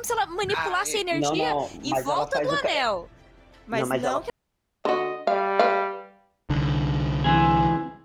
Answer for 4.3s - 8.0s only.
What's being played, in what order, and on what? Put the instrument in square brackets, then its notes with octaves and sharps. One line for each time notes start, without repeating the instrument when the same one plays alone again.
[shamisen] D3 F#4 [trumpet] D#5
[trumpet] G3 [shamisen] F5
[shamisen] B4 F5
[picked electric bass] C2 D3
[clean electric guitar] E3 C4 G#4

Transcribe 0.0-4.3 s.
se ela manipulasse Ah, a é. energia não, não, em volta do o anel. Mas não, mas não ela que